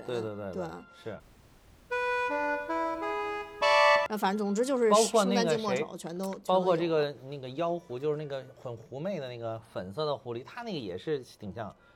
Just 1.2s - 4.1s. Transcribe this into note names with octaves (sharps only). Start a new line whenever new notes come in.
B4
D4
E4
G#4
D5 E5 A5 B5 C#6 D6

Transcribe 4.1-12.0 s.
那反正总之就是包括那个谁全都，包括这个那个妖狐，就是那个很狐媚的那个粉色的狐狸，它那个也是挺像